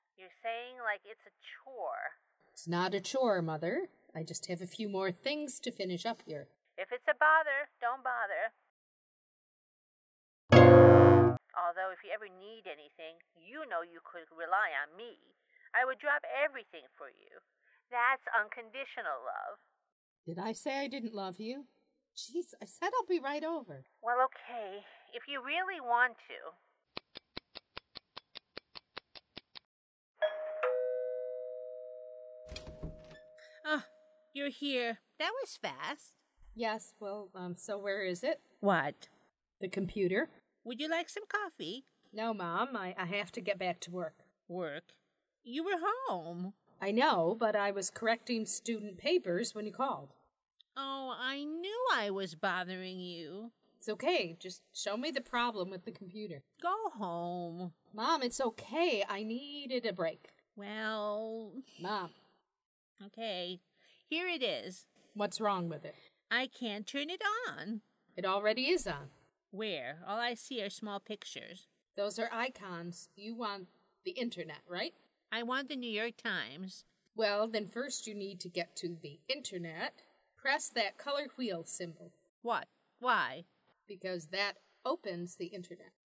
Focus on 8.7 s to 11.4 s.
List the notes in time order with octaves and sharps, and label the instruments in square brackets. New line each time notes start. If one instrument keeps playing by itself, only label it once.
[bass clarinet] G2 [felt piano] B2 F5 [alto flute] F4 [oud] C5 C#5